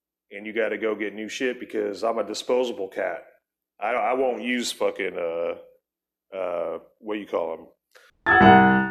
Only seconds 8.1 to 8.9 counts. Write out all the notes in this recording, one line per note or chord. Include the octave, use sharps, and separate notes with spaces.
F#5 E6 G#6 A6
C2 F#5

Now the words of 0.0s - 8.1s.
And you got to go get new shit because I'm a disposable cat. I, I won't use fucking, uh, uh, what do you call them?